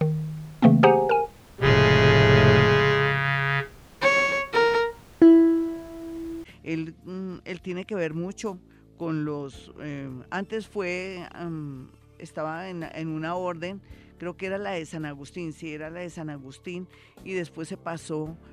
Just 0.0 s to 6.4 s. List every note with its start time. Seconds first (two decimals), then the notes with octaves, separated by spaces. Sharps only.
0.01 D#3
0.62 C#3 E3 A3 A#3 C4
0.83 G4 G#4 C5 F#5 G#5 A#5
1.09 A#4 G#5
1.61 F1 A2 C#3 G#3
4.02 C#5
4.53 A#4
5.22 E4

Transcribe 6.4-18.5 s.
él, mm, tiene que ver mucho con los... Eh, antes fue, estaba en, en, una orden, creo que era la de San Agustín, sí, era la de San Agustín, y después se pasó